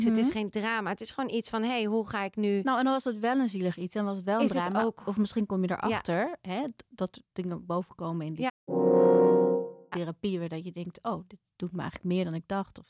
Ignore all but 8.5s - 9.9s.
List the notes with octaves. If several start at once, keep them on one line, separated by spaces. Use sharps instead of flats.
D3 F3 F#3 C4 A#4